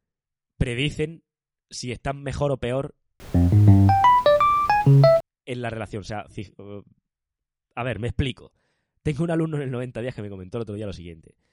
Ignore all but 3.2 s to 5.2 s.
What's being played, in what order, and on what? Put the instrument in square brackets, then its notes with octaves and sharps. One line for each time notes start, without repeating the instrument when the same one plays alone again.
[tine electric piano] F2
G#2
G2
G5
B5
D5
D6
G#5
C#3
E5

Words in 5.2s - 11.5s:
en la relación. O sea, a ver, me explico. Tengo un alumno en el 90 días que me comentó el otro día lo siguiente.